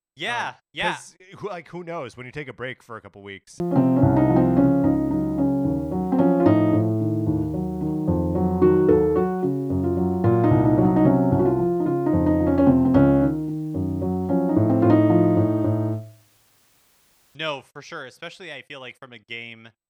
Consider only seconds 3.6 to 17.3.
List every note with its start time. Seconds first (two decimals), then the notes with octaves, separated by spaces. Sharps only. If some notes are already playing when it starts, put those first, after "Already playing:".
Already playing: F3
3.71 C#4
3.76 C3 C4
3.96 C#4
4.02 C2
4.16 D#4
4.29 F3
4.36 C4
4.57 C#3 C#4
4.83 C#2 D#4
5.11 F#3 D#4
5.37 C#3 C#4
5.64 D#2
5.91 F#3
6.12 C4
6.19 F3 C#4
6.40 F4
6.45 A2 D#4
6.73 A2
7.00 D#3
7.27 D#2
7.54 F#3
7.81 D#3
8.08 F2
8.35 F#3
8.62 D#3 F#4
8.89 D#2 A4
9.15 F#3 F#4
9.42 C#3 F#4
9.70 F#2
9.83 F4
9.97 F#3
10.24 A#2 F4
10.44 D#4
10.51 C2
10.65 D#4
10.78 F#3
10.85 D#4
10.96 D#4
11.05 C3 C#4
11.32 C2
11.39 F#4
11.45 F4
11.59 F3
11.80 D#4
11.86 C#3 F4
12.06 D#4
12.13 F2
12.26 D#4
12.40 F3
12.47 C#4
12.58 C#4
12.67 C3 C4
12.85 C4
12.94 C#2 C#4
13.21 D#3
13.48 D#3
13.74 F#2
14.02 F#3
14.29 F3 C#4
14.49 D#4
14.56 A2
14.69 C4
14.82 A2 F4
14.90 D#4
15.10 F3
15.37 A2
15.64 A2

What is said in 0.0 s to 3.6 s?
Yeah, Um, yeah. who- Like, who knows when you take a break for a couple weeks?